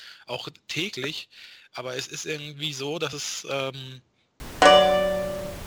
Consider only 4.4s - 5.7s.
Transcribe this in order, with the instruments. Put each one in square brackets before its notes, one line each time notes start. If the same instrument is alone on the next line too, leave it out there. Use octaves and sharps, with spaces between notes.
[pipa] F#3 D5